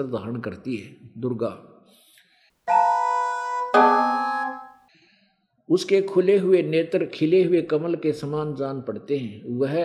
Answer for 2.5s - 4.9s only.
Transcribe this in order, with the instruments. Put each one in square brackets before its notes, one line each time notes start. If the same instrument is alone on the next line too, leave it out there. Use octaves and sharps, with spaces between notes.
[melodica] B4 [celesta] F5 A5 A#5
[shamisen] B3 G#4 D#5 [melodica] C4 G#5 [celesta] A5 D6 D#6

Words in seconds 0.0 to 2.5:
धारण करती है, दुर्गा।